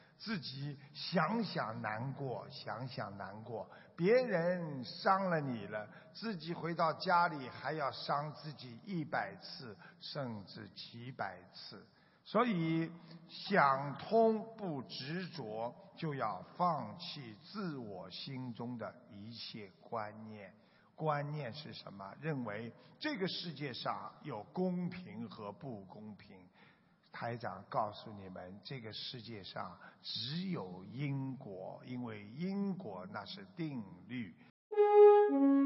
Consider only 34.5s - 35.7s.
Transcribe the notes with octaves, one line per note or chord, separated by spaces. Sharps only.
G#4
C#4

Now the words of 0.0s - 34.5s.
自己想想难过，想想难过。别人伤了你了，自己回到家里还要伤自己一百次，甚至几百次。所以，想通不执着，就要放弃自我心中的一切观念。观念是什么？认为这个世界上有公平和不公平。台长告诉你们，这个世界上只有因果，因为因果那是定律。